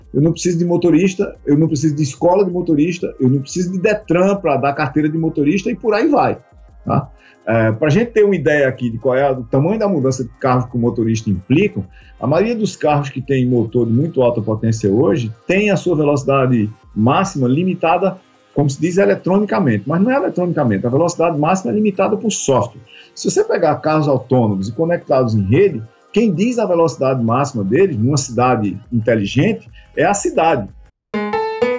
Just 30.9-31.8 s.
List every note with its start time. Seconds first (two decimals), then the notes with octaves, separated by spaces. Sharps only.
31.14 G#3
31.33 A4
31.62 B3